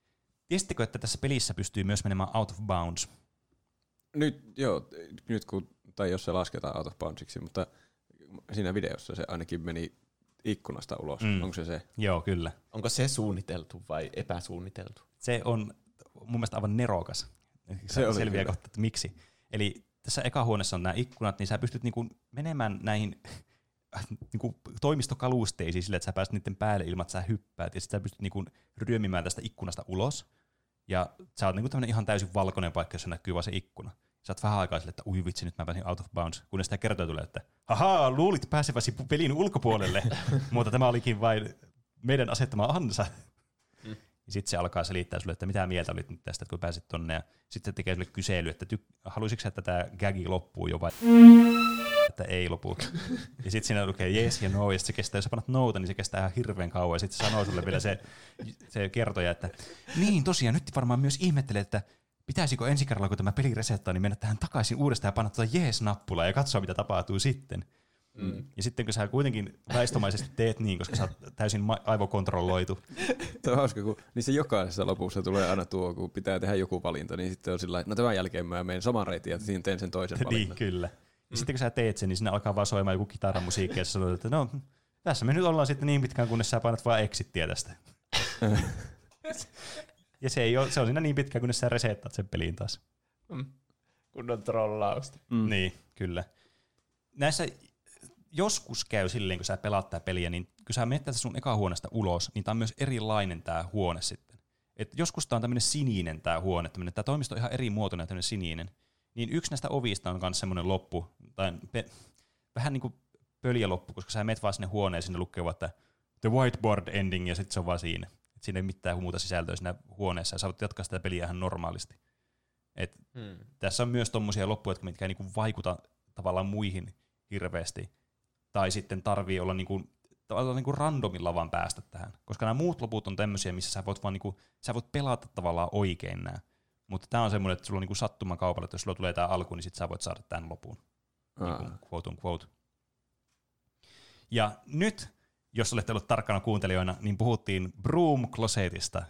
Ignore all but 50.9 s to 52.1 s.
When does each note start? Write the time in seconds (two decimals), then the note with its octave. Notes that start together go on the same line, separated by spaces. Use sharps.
51.00 A#3
51.38 E6
51.76 D5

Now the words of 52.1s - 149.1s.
että ei lopu. ja sitten siinä lukee yes ja no, ja se kestää, jos sä panat nouta, niin se kestää ihan hirveän kauan. Ja sitten se sanoo sulle vielä se, se kertoja, että niin tosiaan, nyt varmaan myös ihmettelee, että pitäisikö ensi kerralla, kun tämä peli resettaa, niin mennä tähän takaisin uudestaan ja panna tuota jees-nappulaa ja katsoa, mitä tapahtuu sitten. Mm. Ja sitten kun sä kuitenkin väistömaisesti teet niin, koska sä oot täysin ma- aivokontrolloitu, Se on hauska, kun niissä jokaisessa lopussa tulee aina tuo, kun pitää tehdä joku valinta, niin sitten on sillä no tämän jälkeen mä menen saman reitin ja siinä teen sen toisen niin, valinnan. kyllä. Ja sitten kun sä teet sen, niin sinne alkaa vaan soimaan joku kitaramusiikki, ja sä sanoit, että no, tässä me nyt ollaan sitten niin pitkään, kunnes sä painat vaan exittiä tästä. ja se, ei ole, se on siinä niin pitkään, kunnes sä resettaat sen peliin taas. Kunnon trollausta. Mm. Niin, kyllä. Näissä joskus käy silleen, kun sä pelaat tää peliä, niin kun sä menet tästä sun eka huoneesta ulos, niin tää on myös erilainen tää huone sitten. Et joskus tää on tämmöinen sininen tää huone, tämmönen, tää toimisto on ihan eri muotoinen, tämmöinen sininen. Niin yksi näistä ovista on myös semmoinen loppu, tai pe- vähän niin kuin pöljä loppu, koska sä menet vaan sinne huoneeseen, sinne lukee vaan, että the whiteboard ending, ja sitten se on vaan siinä. Et siinä ei mitään muuta sisältöä siinä huoneessa, ja sä voit jatkaa sitä peliä ihan normaalisti. Et Hmm. tässä on myös tommosia loppuja, jotka mitkä ei niinku vaikuta tavallaan muihin hirveästi. Tai sitten tarvii olla niinku, tavallaan niinku randomilla vaan päästä tähän. Koska nämä muut loput on tämmöisiä, missä sä voit, vaan niinku, sä voit pelata tavallaan oikein nämä. Mutta tämä on semmoinen, että sulla on niinku sattuman kaupalla, että jos sulla tulee tämä alku, niin sit sä voit saada tämän lopun. Niin kuin quote on quote. Ja nyt, jos olette olleet tarkkana kuuntelijoina, niin puhuttiin Broom Closetista.